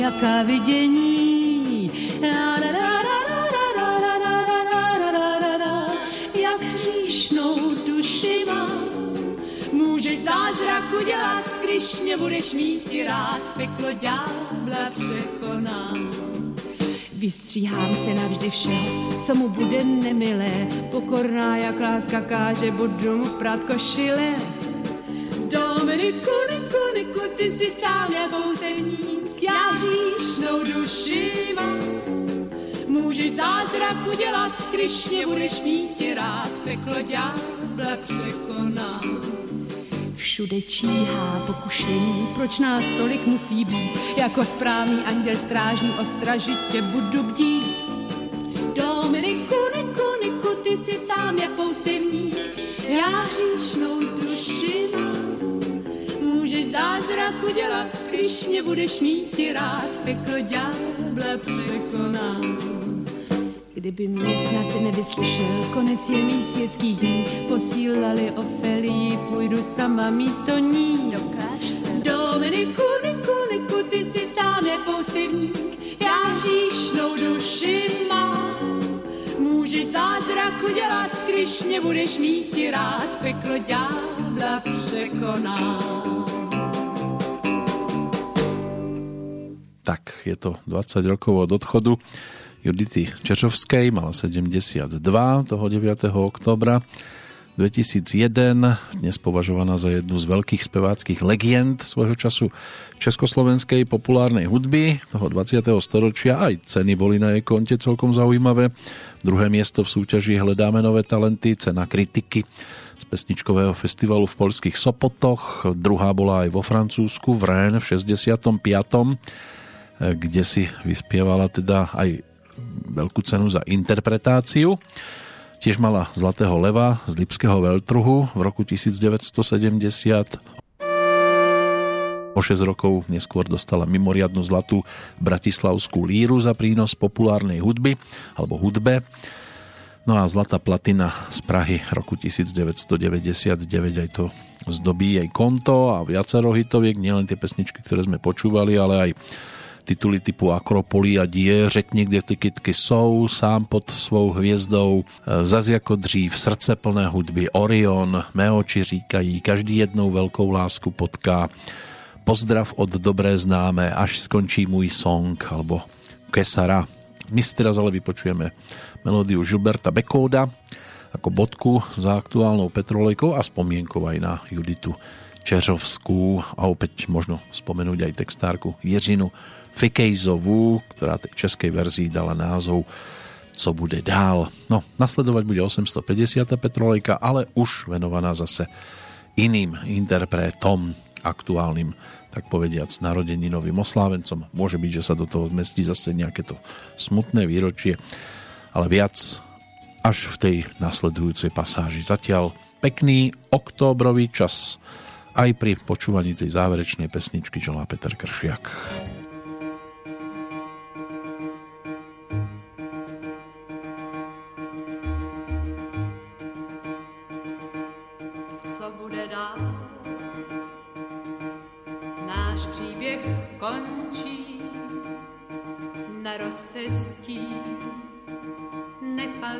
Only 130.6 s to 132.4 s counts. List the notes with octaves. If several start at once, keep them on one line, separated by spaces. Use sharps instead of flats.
F3 D5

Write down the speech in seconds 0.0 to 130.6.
jaká vidění. Jak hříšnou duši mám, můžeš zázrak udělat, když mě budeš mít rád, peklo ďábla překonám. Vystříhám se navždy všeho, co mu bude nemilé, pokorná jak láska káže, budu mu prát košile. Dominiku, Niku, Niku, ty si sám je pouzevník, já hříšnou duši mám. Můžeš zázrak udělat, když mě budeš mít rád, peklo ďábla překonám všude číhá pokušení, proč nás tolik musí být, jako správný anděl strážný ostražitě budu bdít. Dominiku, Niku, Niku, ty si sám jak poustevník, já hříšnou duši. Můžeš zázrak udělat, když mě budeš mít rád, peklo ďábla překonám. Kdyby mě snad nevyslyšel, konec je mých světských dní, posílali Ofelii, půjdu sama místo ní. Dokážte. Dominiku, Niku, Niku, ty si sám nepoustevník, já hříšnou duši mám. Můžeš zázrak udělat, když mě budeš mít rád, peklo ďábla překoná. Tak, je to 20 rokov od odchodu Judity Čečovskej, mala 72 toho 9. oktobra 2001, dnes považovaná za jednu z veľkých speváckých legend svojho času československej populárnej hudby toho 20. storočia. Aj ceny boli na jej konte celkom zaujímavé. Druhé miesto v súťaži Hledáme nové talenty, cena kritiky z pesničkového festivalu v polských Sopotoch, druhá bola aj vo Francúzsku v Rennes v 65 kde si vyspievala teda aj veľkú cenu za interpretáciu. Tiež mala Zlatého leva z Lipského veľtruhu v roku 1970.